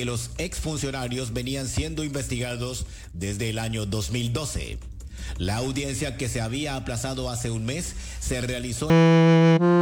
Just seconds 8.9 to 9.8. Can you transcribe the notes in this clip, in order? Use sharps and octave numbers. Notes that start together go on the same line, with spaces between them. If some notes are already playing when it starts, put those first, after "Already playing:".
Already playing: E3
F3